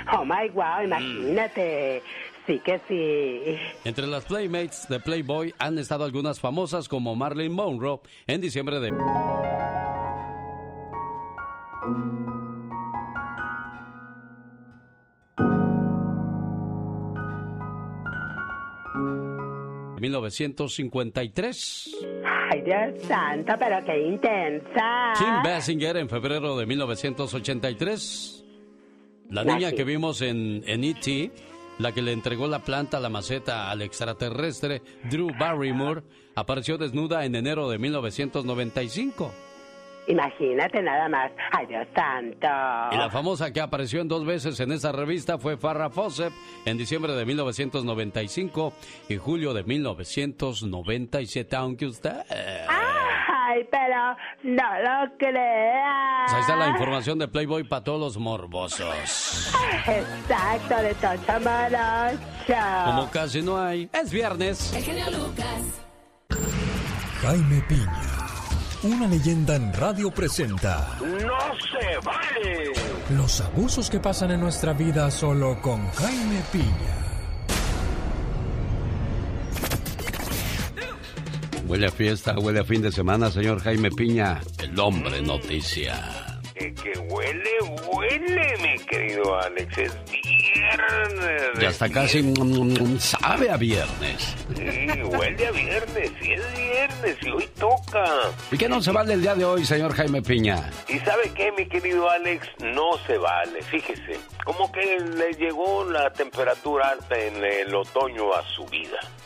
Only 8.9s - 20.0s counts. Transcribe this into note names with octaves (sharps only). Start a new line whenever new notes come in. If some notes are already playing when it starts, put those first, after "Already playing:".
Already playing: F1 F2 C#3 G#3 B4 C#5
A#5
G#5
D#5 F#5
C#5
D#5
F5
F#5
F5 G#5
F#5
G#5
A#5
G#5 B5
A#5 C#6
C#6 F6
C#6
B2 A#3 F4 B4 B5 D#6
B5 D#6
A#5 C#6
G#5 B5
C#6 F6
D#6 F#6
G#1 G#2 F#3 A#3 C#4 D#6 F#6
D#6 F#6
B5 D#6
F6
F#6
F6
F#6
C#6 F6
C#6 F6
D#6
C#3 G#3 C#4 G#4 C#6 F6
B5 D#6